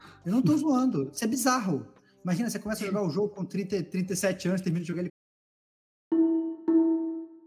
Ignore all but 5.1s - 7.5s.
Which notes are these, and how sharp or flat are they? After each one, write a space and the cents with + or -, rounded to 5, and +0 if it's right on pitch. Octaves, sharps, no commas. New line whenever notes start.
E4 -15
E4 -15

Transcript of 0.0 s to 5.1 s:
Eu não tô zoando. Isso é bizarro. Imagina, você começa a jogar o jogo com 30, 37 anos, termina de jogar ele